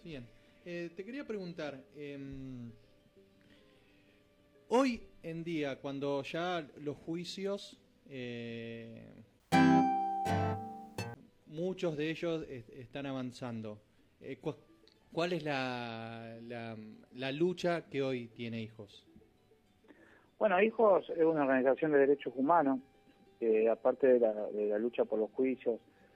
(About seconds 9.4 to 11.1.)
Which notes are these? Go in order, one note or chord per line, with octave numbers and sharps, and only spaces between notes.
G2 E3 G3 C4 E4 G5
G2 D3 F3 A3 E4
A#2 A5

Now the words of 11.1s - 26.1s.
muchos de ellos es- están avanzando, eh, cu- ¿cuál es la, la, la lucha que hoy tiene hijos? Bueno, Hijos es una organización de derechos humanos, eh, aparte de la, de la lucha por los juicios,